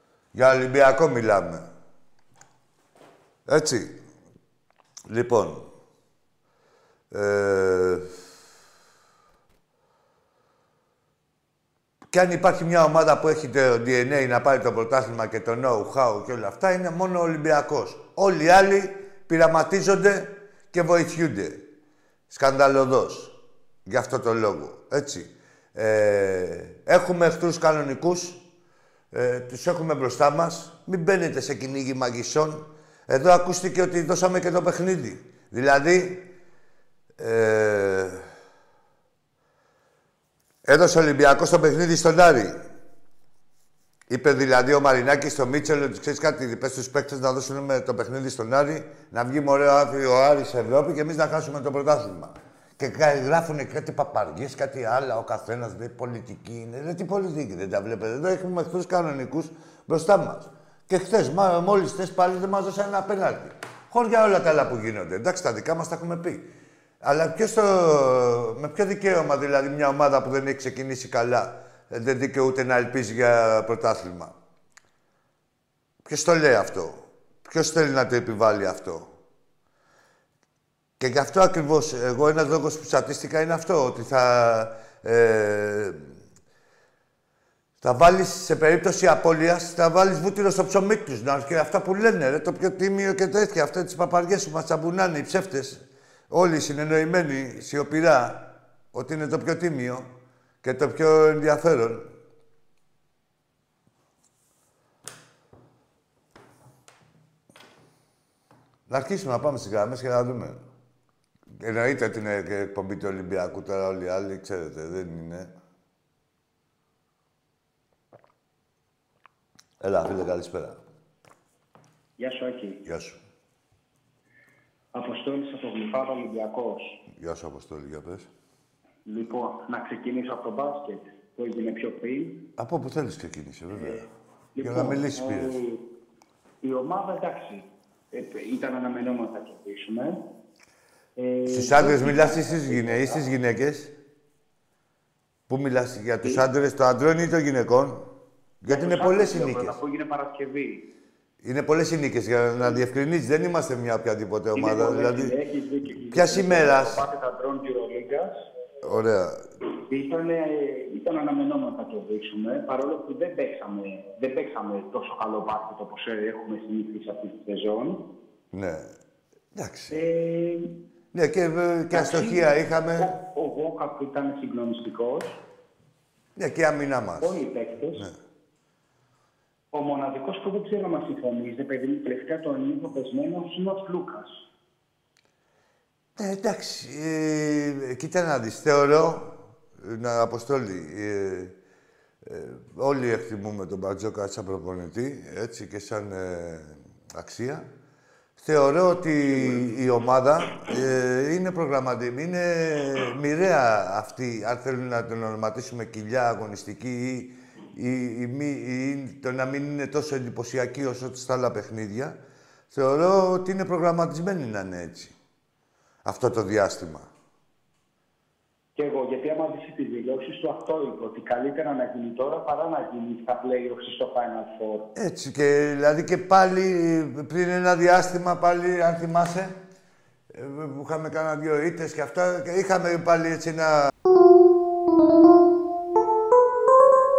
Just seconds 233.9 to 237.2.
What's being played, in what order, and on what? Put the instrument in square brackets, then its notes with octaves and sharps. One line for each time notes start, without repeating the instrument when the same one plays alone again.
[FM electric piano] F#4
F4
E4
D#4
E4
F4
A4
B4
C5
C#5
C5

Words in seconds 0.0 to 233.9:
Για Ολυμπιακό μιλάμε. Έτσι. Λοιπόν, Ε, και αν υπάρχει μια ομάδα που έχει το DNA να πάρει το πρωτάθλημα και το know-how και όλα αυτά, είναι μόνο ο Ολυμπιακός. Όλοι οι άλλοι πειραματίζονται και βοηθιούνται. Σκανδαλωδώς. Γι' αυτό το λόγο. Έτσι. Ε, έχουμε εχθρούς κανονικούς. Ε, τους έχουμε μπροστά μας. Μην μπαίνετε σε κυνήγι μαγισσών. Εδώ ακούστηκε ότι δώσαμε και το παιχνίδι. Δηλαδή, ε, έδωσε ο Ολυμπιακός το παιχνίδι στον Άρη. Είπε δηλαδή ο Μαρινάκης στο Μίτσελ ότι ξέρεις κάτι, πες στου παίκτες να δώσουν με το παιχνίδι στον Άρη, να βγει μωρέο ο Άρη σε Ευρώπη και εμείς να χάσουμε το πρωτάθλημα. Και γράφουν κάτι παπαργίε, κάτι άλλα. Ο καθένας λέει πολιτική είναι. Λέει τι πολιτική δεν τα βλέπετε. Εδώ έχουμε εχθρούς κανονικούς μπροστά μας. Και χθες, μόλις χθες πάλι δεν μας δώσαν ένα πέναλτι. Χωριά όλα τα άλλα που γίνονται. Εντάξει, τα δικά μας τα έχουμε πει. Αλλά ποιος το... με ποιο δικαίωμα δηλαδή μια ομάδα που δεν έχει ξεκινήσει καλά δεν δικαιούται να ελπίζει για πρωτάθλημα; Ποιος το λέει αυτό; Ποιος θέλει να το επιβάλλει αυτό; Και γι' αυτό ακριβώς, εγώ ένας λόγος που στατίστηκα είναι αυτό, ότι θα... Ε, θα βάλεις σε περίπτωση απώλειας, θα βάλεις βούτυρο στο ψωμί τους. Και αυτά που λένε, ρε, το πιο τίμιο και τέτοια. Αυτέ τις παπαριές που μας τσαμπουνάνε οι ψεύτες. Όλοι συνεννοημένοι, σιωπηρά, ότι είναι το πιο τίμιο και το πιο ενδιαφέρον. Να αρχίσουμε να πάμε στις γραμμές και να δούμε. Εννοείται ότι είναι και εκπομπή του Ολυμπιακού τώρα όλοι οι άλλοι, ξέρετε, δεν είναι. Έλα, φίλε, καλησπέρα. Γεια σου, Άκη. Γεια σου. Αποστόλης από Γλυφάδα, Ολυμπιακός. Γεια σου, Αποστόλη, για πες. Λοιπόν, να ξεκινήσω από το μπάσκετ που έγινε πιο πριν. Από όπου θέλεις ξεκίνησε, βέβαια. Ε, Για λοιπόν, να μιλήσεις ε, πήρες. Η ομάδα, εντάξει, ε, ήταν αναμενόμενο να κερδίσουμε. Ε, Στους άντρες μιλάς ή στις, γυναί, ή στις γυναίκες; Πού μιλάς, για τους άντρες των αντρών ή των γυναικών; Γιατί είναι τους πολλές οι άντρες, νίκες. Που έγινε Παρασκευή. Είναι πολλές οι νίκες, για να διευκρινίσεις. Δεν είμαστε μια οποιαδήποτε ομάδα. Είναι πολλές, δηλαδή, έχεις δίκιο. ποιας ημέρας; Το πάτε τα ντρόν Euroligas. ωραία. Ήταν, ε, ήταν αναμενόμενο να κερδίσουμε, παρόλο που δεν παίξαμε, δεν παίξαμε τόσο καλό μπάσκετ όπως ε, έχουμε συνηθίσει αυτή τη σεζόν. Ναι. Εντάξει. Ε, Ναι, και, ε, και αστοχία είχαμε. Ο, ο Βόκα που ήταν συγκλονιστικός, Ναι, και η αμυνά μας. όλοι οι παίκτες. Ναι. Ο μοναδικός που δεν ξέρω να μας συμφωνήσει, παιδί μου, τελευταία τον λίγο πεσμένο, είναι ο Φλούκας. Ε, εντάξει. Ε, κοίτα να δεις. Θεωρώ, να αποστόλει, ε, ε, όλοι εκτιμούμε τον Μπαρτζόκα σαν προπονητή, έτσι, και σαν ε, αξία. Θεωρώ ότι η ομάδα ε, είναι προγραμματισμένη, είναι μοιραία αυτή, αν θέλουν να τον ονοματίσουμε κοιλιά αγωνιστική ή, ή, ή μη- ή το να μην είναι τόσο εντυπωσιακή όσο στα άλλα παιχνίδια. Θεωρώ ότι είναι προγραμματισμένη να είναι έτσι αυτό το διάστημα. Και εγώ, γιατί άμα δεις τις δηλώσεις του, αυτό είπε, ότι καλύτερα να γίνει τώρα παρά να γίνει στα playoffs ή στο Final Four. Έτσι και δηλαδή και πάλι πριν ένα διάστημα πάλι, αν θυμάσαι, ε, που είχαμε κάνα δύο ήττες και αυτά, και είχαμε πάλι έτσι ένα